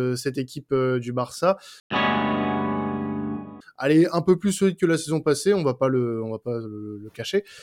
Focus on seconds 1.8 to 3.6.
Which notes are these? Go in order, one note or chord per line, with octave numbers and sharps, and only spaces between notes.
D2 G2 G#3 B3 C#4 C#5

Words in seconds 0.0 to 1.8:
cette équipe du Barça.